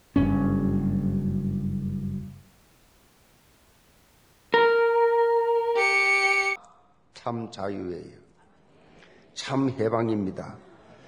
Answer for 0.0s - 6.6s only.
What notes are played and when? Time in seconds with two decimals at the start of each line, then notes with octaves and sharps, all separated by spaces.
0.16 F#1 G2 C#4
4.54 A#4
5.76 G4 C#7